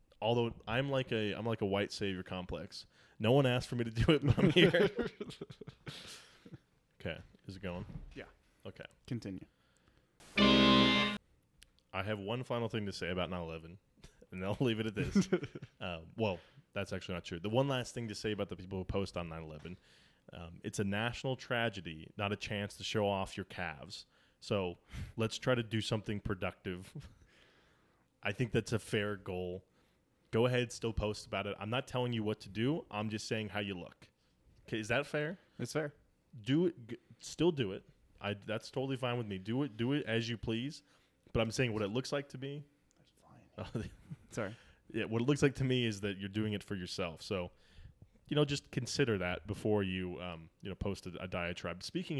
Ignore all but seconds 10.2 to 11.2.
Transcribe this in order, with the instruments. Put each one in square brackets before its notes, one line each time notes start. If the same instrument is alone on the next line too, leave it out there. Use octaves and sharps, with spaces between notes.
[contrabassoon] C2 [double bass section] G#3 [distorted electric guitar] D5 C6